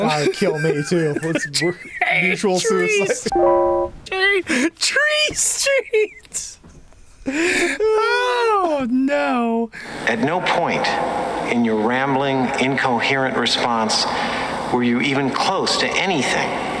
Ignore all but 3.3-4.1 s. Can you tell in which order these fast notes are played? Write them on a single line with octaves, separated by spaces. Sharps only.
G5 F4 D#5 C#5 B5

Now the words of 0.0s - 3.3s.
That would kill me too. Let's we're- mutual Tree suicide.